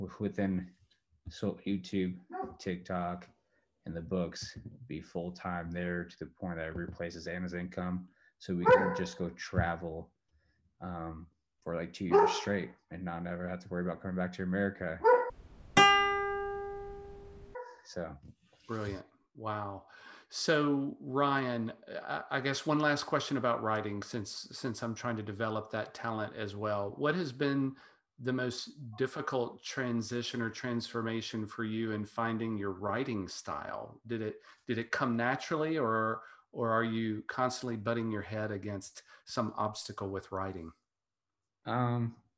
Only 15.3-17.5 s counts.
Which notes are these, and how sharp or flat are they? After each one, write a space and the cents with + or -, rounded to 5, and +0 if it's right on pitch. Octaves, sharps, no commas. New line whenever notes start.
G4 +40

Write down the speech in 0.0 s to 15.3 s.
within so youtube tiktok and the books be full-time there to the point that it replaces anna's income so we can just go travel um, for like two years straight and not never have to worry about coming back to america.